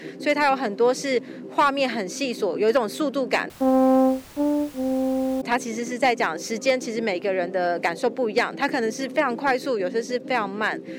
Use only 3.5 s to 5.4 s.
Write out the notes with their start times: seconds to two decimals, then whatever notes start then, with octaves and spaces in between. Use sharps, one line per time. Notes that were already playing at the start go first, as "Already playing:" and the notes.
3.61 C4
4.37 D4
4.76 C4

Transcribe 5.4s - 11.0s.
它其实是在讲时间，其实每个人的感受不一样，它可能是非常快速，有些是非常慢，